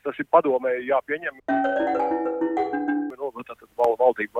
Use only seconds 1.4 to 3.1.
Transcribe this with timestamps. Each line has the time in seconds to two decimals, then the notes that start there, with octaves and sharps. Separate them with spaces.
1.48 C#4 E5
1.64 B4 C#5
1.76 E4 D5
1.87 F#5
1.95 B4 G#5
2.11 E4
2.26 B4
2.41 E4
2.57 G#4 F#5
2.73 D4
2.88 D4